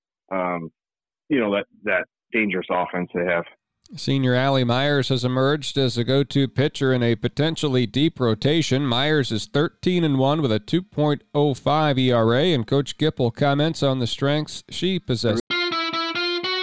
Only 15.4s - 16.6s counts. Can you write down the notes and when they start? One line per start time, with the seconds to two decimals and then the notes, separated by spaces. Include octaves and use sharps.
15.51 F4
15.72 E4
15.93 E4
16.15 F4
16.44 F#4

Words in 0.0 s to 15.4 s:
um, you know, that that dangerous offense they have. Senior Allie Myers has emerged as a go-to pitcher in a potentially deep rotation. Myers is 13 and 1 with a 2.05 ERA, and Coach Gipple comments on the strengths she possesses.